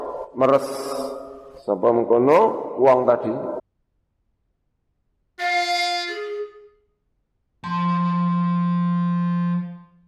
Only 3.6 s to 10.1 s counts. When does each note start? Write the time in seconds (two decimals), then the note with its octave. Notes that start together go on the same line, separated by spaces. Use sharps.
5.40 F4 F5
6.08 G#4
7.64 F3 A5 C6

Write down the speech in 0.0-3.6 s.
meres sapa mengkono wong tadi.